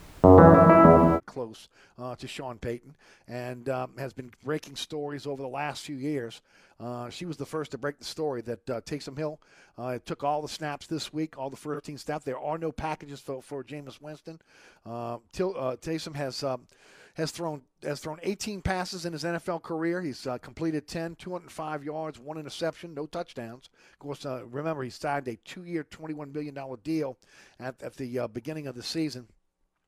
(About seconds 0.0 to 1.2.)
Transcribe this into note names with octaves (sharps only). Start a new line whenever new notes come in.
F#2
E3
E4
E4
E2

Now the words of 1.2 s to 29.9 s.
close uh, to Sean Payton and um, has been breaking stories over the last few years. Uh, she was the first to break the story that uh, Taysom Hill uh, took all the snaps this week, all the 13 snaps. There are no packages for, for Jameis Winston. Uh, Till, uh, Taysom has. Um, has thrown has thrown 18 passes in his NFL career. He's uh, completed 10, 205 yards, one interception, no touchdowns. Of course, uh, remember he signed a two-year, 21 million dollar deal at, at the uh, beginning of the season.